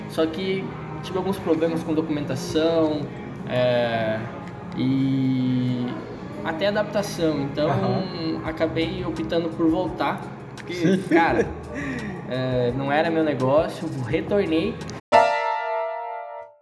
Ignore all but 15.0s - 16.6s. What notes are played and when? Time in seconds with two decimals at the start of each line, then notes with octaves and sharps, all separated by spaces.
15.12 A#4 D5 E5 F5 A5 A#5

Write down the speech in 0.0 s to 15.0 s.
só que tive alguns problemas com documentação eh, e até adaptação. Então Aham. acabei optando por voltar, porque cara eh, não era meu negócio, retornei